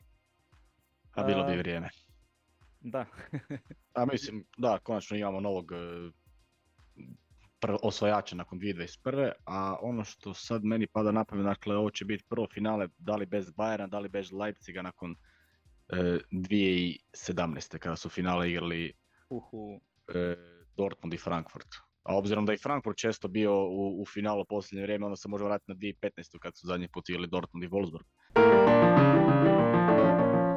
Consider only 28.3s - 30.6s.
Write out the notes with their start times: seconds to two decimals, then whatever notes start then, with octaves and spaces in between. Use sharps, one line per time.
28.36 A2 A#3 A#4
28.52 G3
28.66 A#2 D4
28.82 F3
28.97 C#3
29.13 E3 G3
29.28 C#3
29.42 E3 G3
29.58 A#2
29.74 F3
29.88 A2 D4
29.98 C#4
30.03 F3
30.09 D4
30.19 A#2 C#4
30.33 F3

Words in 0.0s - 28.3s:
A bilo bi vrijeme. da, A mislim, da, konačno imamo novog e, osvajača nakon 2021. A ono što sad meni pada na pamet, dakle, ovo će biti prvo finale, da li bez Bayerna, da li bez Leipziga nakon e, 2017. kada su finale igrali uhu, e, Dortmund i Frankfurt. A obzirom da je Frankfurt često bio u, u finalu posljednje vrijeme, onda se može vratiti na 2015. kad su zadnji put igrali Dortmund i Wolfsburg.